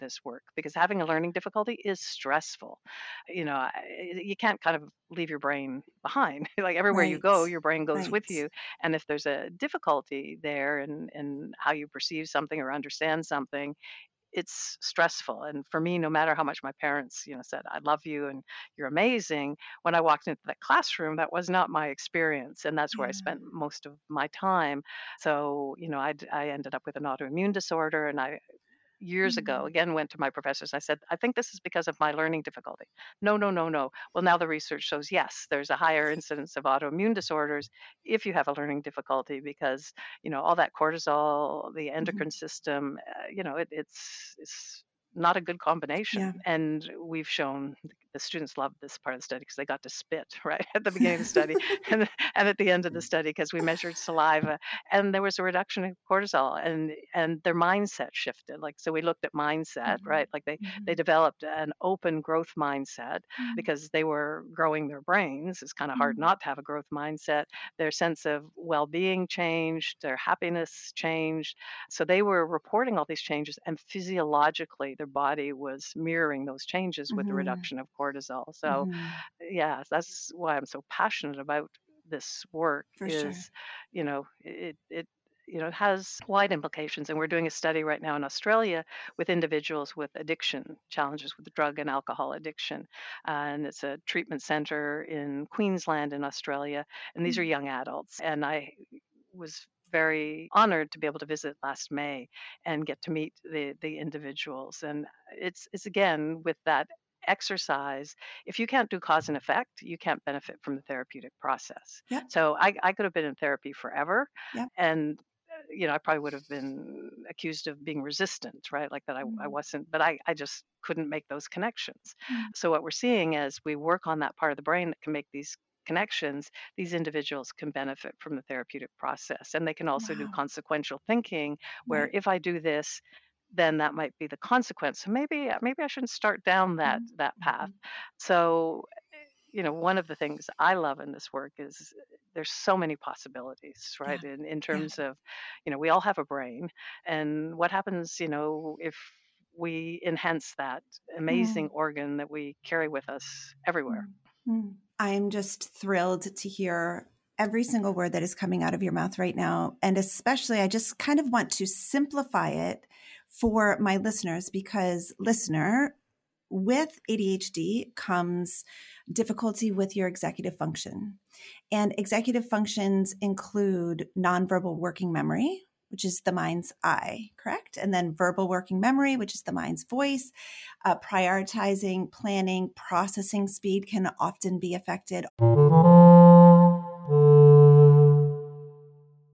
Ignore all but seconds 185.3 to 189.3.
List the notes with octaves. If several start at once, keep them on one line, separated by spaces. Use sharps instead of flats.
A#2
D3
E3
F3
D3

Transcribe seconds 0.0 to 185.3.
this work because having a learning difficulty is stressful. You know, you can't kind of leave your brain behind. like everywhere you go, your brain goes with you. And if there's a difficulty there in, in how you perceive something or understand something, it's stressful. And for me, no matter how much my parents, you know, said, I love you and you're amazing, when I walked into that classroom, that was not my experience. And that's where I spent most of my time. So, you know, I, I ended up with an autoimmune disorder and I years ago Mm. again went to my professors i said i think this is because of my learning difficulty no no no no well now the research shows yes there's a higher incidence of autoimmune disorders if you have a learning difficulty because you know all that cortisol the Mhm. endocrine system uh, you know it, it's it's not a good combination Yeah. and we've shown the students loved this part of the study because they got to spit right at the beginning of the study and, and at the end of the study because we measured saliva and there was a reduction in cortisol and and their mindset shifted like so we looked at mindset Mhm. right like they they Mhm. developed an open growth mindset Mm. because they were growing their brains it's kind of hard Mm. not to have a growth mindset their sense of well-being changed their happiness changed so they were reporting all these changes and physiologically their body was mirroring those changes with the Mhm. reduction of cortisol so Mhm. yeah that's why i'm so passionate about this work For sure. is you know it it you know it has wide implications and we're doing a study right now in australia with individuals with addiction challenges with drug and alcohol addiction and it's a treatment center in queensland in australia and these are Mm. young adults and i was very honored to be able to visit last may and get to meet the the individuals and it's it's again with that exercise if you can't do cause and effect you can't benefit from the therapeutic process Yep. so i, I could have been in therapy forever Yep. and uh, you know i probably would have been accused of being resistant right like that i, I Mm. wasn't but I, I just couldn't make those connections Mm. so what we're seeing as we work on that part of the brain that can make these connections these individuals can benefit from the therapeutic process and they can also do consequential thinking where Right. if i do this then that might be the consequence so maybe maybe i shouldn't start down that Mhm. that path Mhm. so you know one of the things i love in this work is there's so many possibilities Yeah. right in, in Yeah. terms of you know we all have a brain and what happens you know if we enhance that amazing Mm. organ that we carry with us everywhere Mm. Mm. I'm just thrilled to hear every single word that is coming out of your mouth right now. And especially, I just kind of want to simplify it for my listeners because, listener, with ADHD comes difficulty with your executive function. And executive functions include nonverbal working memory, which is the mind's eye, correct? And then verbal working memory, which is the mind's voice. Uh, prioritizing, planning, processing speed can often be affected,